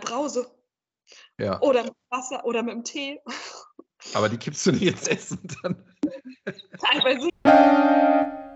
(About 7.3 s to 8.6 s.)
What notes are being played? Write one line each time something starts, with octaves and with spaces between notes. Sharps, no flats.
C#4 D4 D#5 F5 G5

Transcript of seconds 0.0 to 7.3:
Brause. Ja. Oder mit Wasser oder mit dem Tee. Aber die kippst du nicht ins Essen dann. Teilweise